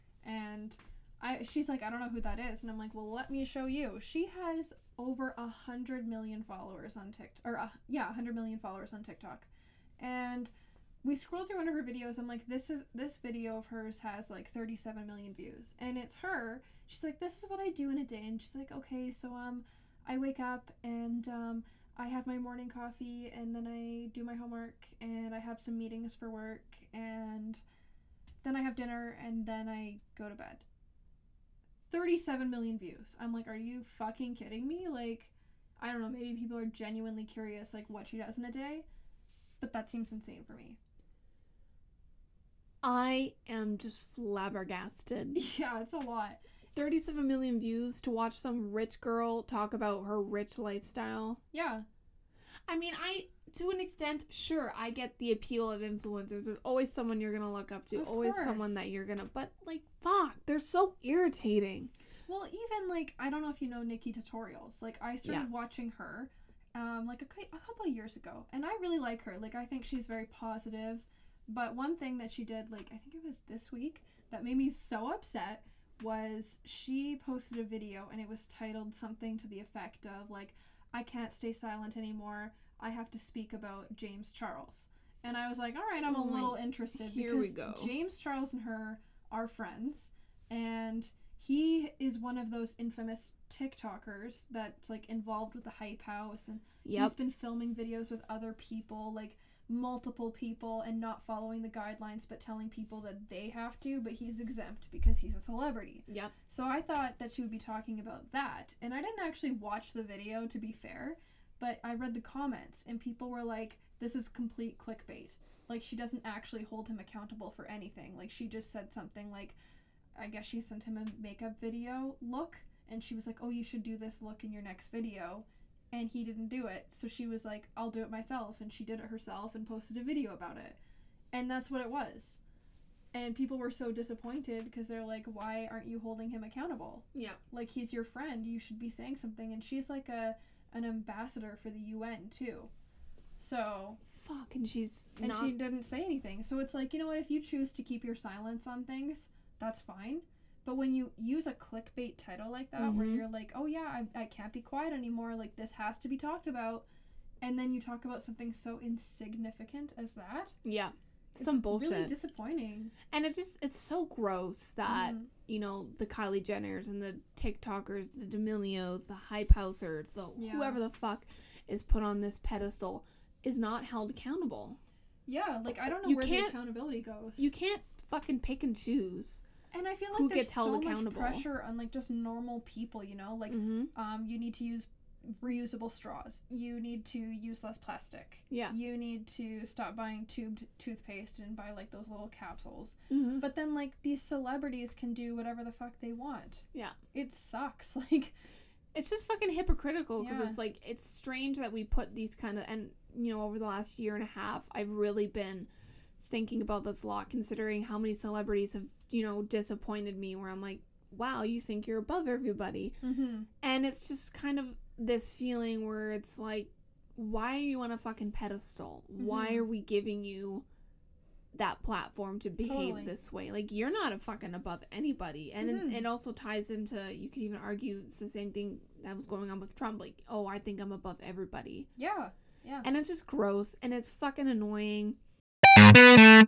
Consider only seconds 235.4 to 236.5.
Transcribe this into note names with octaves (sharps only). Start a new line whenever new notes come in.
G5
G#2
B3
A3